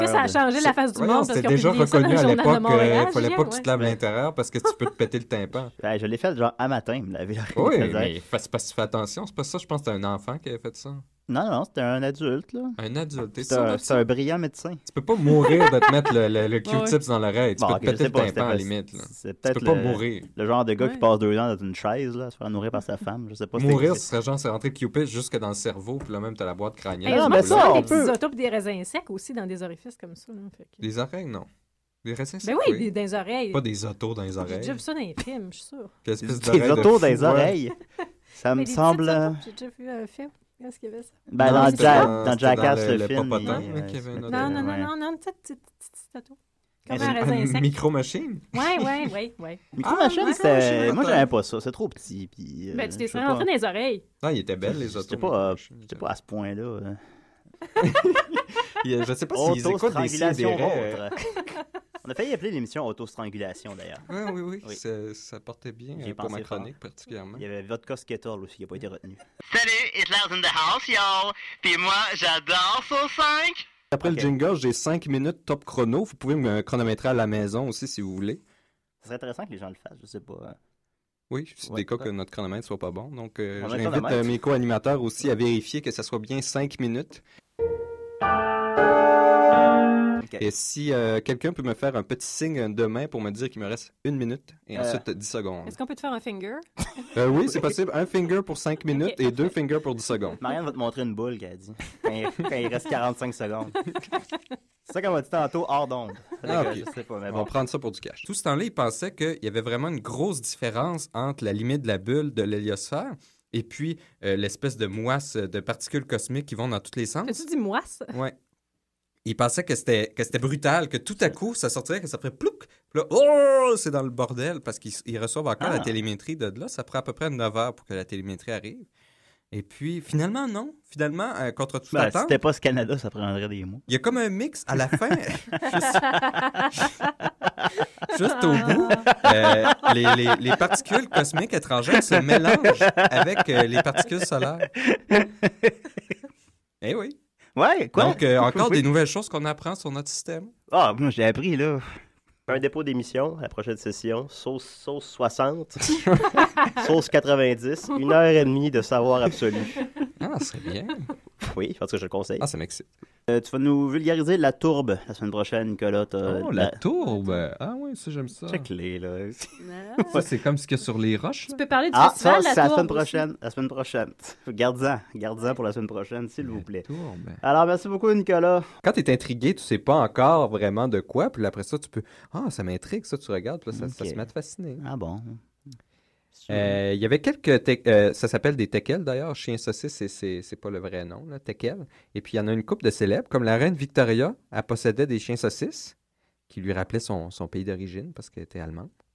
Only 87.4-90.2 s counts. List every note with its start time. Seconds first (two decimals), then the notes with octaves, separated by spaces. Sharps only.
87.59 A#4
88.22 A3 G5 D6 F#6
88.77 D4 G#4 F#5 F#6
89.53 A#3